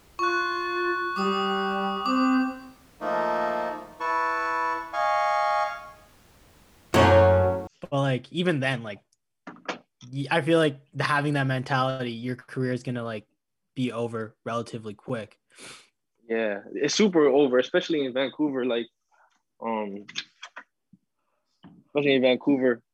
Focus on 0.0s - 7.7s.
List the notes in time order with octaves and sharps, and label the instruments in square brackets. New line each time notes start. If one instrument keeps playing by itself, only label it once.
[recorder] F4 [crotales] C#6 F#6
[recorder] G3 [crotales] D6 D#6
[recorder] C4 [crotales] D6
[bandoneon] F3 A3 A#3 D#4
E4 B4 A5 C#6
D#5 F5 G#5 C#6
[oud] F#2 [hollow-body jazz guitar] F#3 C#4 [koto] A3 A#3 [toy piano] E4 C#5 A5